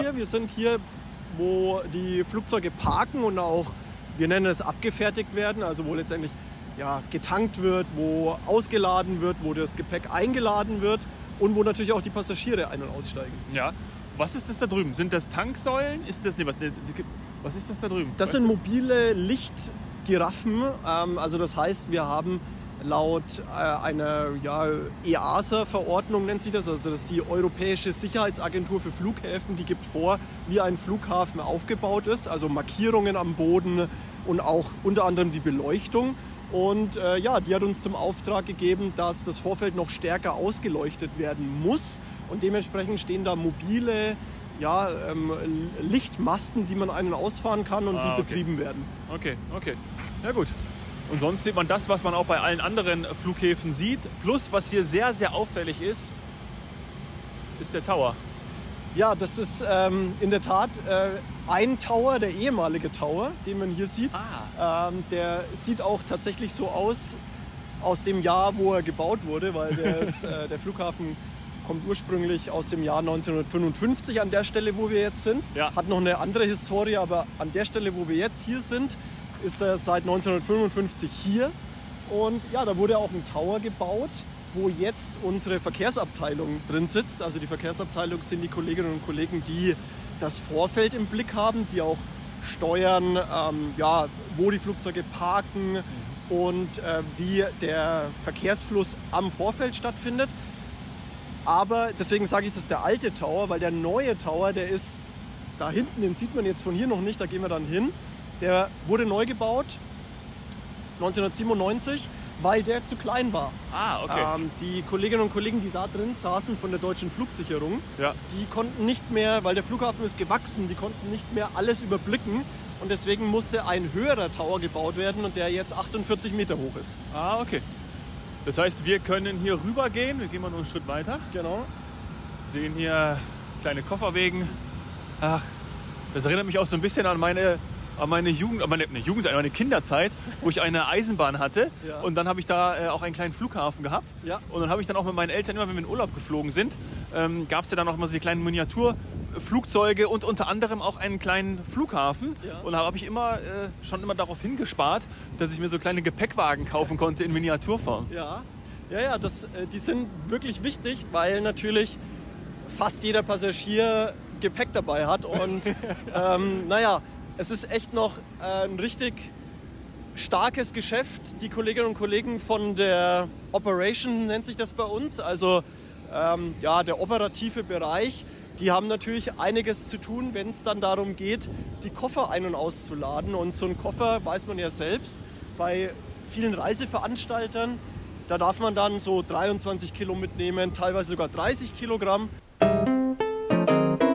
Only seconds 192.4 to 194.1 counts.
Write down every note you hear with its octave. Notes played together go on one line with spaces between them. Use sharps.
B1 E2 G3 G#3 D#4 E5
C4
A4
F3 A3 C#4 D#4
D#3 F#3 C4 G#4 A#4 D#5
C4 C#4 E4 A#4 B4